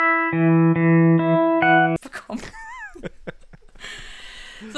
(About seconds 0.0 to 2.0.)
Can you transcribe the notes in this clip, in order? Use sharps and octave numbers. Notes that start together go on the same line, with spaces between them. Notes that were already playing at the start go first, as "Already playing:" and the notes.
Already playing: E4 E5
E3
E3
E4
E3 F#5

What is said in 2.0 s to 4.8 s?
bekommen. so,